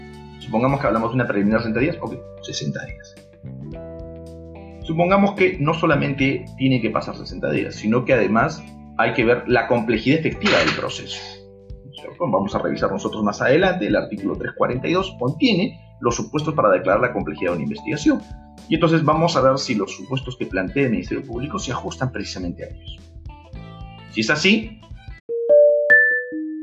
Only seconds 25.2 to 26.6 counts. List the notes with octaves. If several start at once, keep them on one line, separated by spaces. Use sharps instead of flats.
A#4
D5
D5
B4 A6
B4
D#4